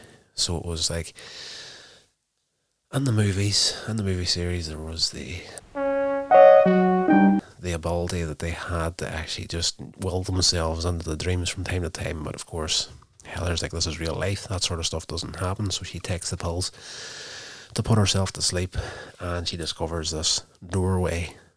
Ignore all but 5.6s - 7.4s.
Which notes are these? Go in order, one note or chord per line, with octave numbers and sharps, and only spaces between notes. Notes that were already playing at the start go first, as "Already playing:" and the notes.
C#4
C#5 D#5 F#5
F#3 F#4
G3 D4 D#4 G5